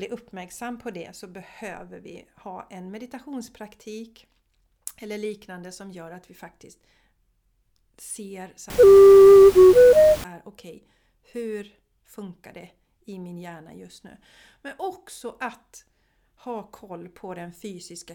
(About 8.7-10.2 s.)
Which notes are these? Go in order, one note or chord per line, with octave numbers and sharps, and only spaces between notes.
B4
G4
F#4
B4
D#5